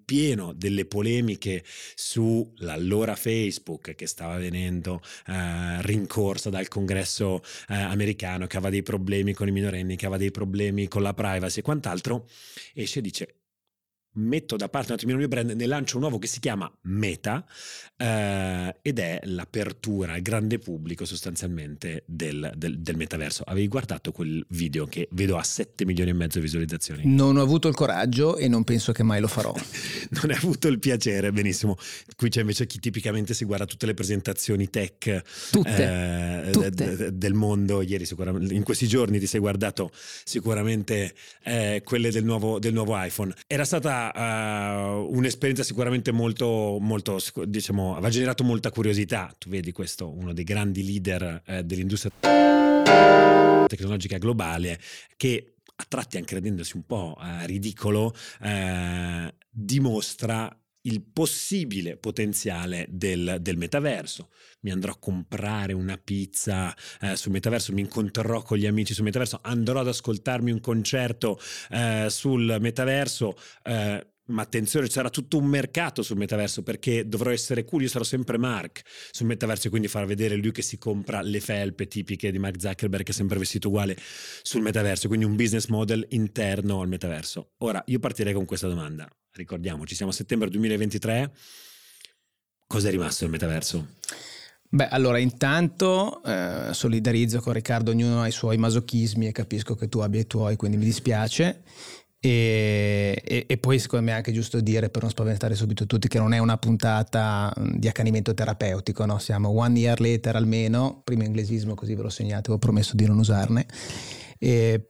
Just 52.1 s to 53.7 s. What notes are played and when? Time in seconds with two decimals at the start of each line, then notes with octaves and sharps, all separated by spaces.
52.23 F3 D4
52.86 D#3 G3 G#3 E4 F4